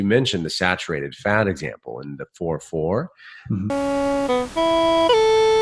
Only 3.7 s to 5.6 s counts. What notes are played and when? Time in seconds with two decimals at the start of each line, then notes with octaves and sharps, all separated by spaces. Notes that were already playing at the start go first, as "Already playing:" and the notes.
Already playing: C#4
4.29 B3
4.57 E4
5.09 B4
5.14 A4